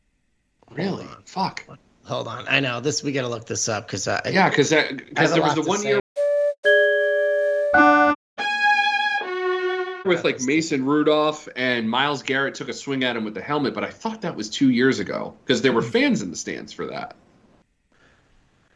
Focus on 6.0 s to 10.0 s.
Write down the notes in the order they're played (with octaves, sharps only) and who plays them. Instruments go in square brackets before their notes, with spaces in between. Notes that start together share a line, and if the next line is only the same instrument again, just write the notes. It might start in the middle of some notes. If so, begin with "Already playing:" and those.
[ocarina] D5
[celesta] G#4 G#6 G7 [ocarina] D5
[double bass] D4 [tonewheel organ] F#5
[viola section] G#5
F#4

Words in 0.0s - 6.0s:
Really? Fuck. Hold on. I know this. We got to look this up because Yeah, because because there was the one year